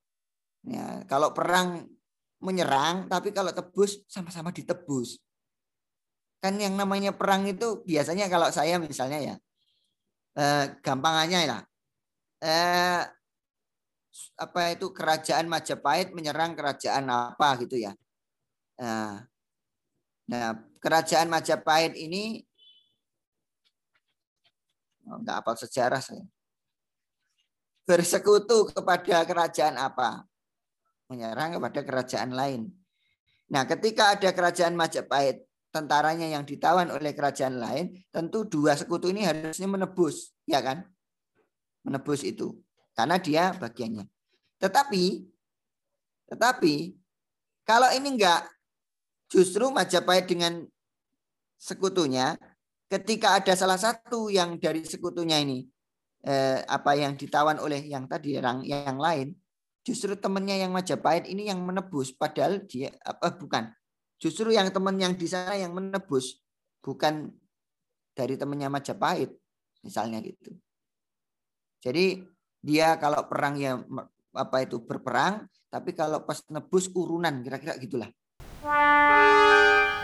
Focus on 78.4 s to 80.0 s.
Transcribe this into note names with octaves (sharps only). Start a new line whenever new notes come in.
D4
G#4
G5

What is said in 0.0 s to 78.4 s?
Ya, kalau perang menyerang, tapi kalau tebus sama-sama ditebus. Kan yang namanya perang itu biasanya kalau saya misalnya ya, eh, gampangannya ya, eh, apa itu kerajaan Majapahit menyerang kerajaan apa gitu ya. Nah, nah kerajaan Majapahit ini nggak apa sejarah saya bersekutu kepada kerajaan apa menyerang kepada kerajaan lain. Nah, ketika ada kerajaan Majapahit, tentaranya yang ditawan oleh kerajaan lain, tentu dua sekutu ini harusnya menebus, ya kan? Menebus itu. Karena dia bagiannya. Tetapi tetapi kalau ini enggak justru Majapahit dengan sekutunya ketika ada salah satu yang dari sekutunya ini eh, apa yang ditawan oleh yang tadi yang yang lain justru temannya yang Majapahit ini yang menebus padahal dia apa bukan. Justru yang teman yang di sana yang menebus bukan dari temannya Majapahit misalnya gitu. Jadi dia kalau perang ya apa itu berperang tapi kalau pas nebus urunan kira-kira gitulah.